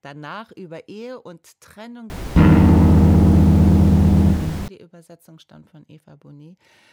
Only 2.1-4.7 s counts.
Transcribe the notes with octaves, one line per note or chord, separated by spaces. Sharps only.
E2 G2 D#3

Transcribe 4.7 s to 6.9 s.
Die Übersetzung stammt von Eva Boni.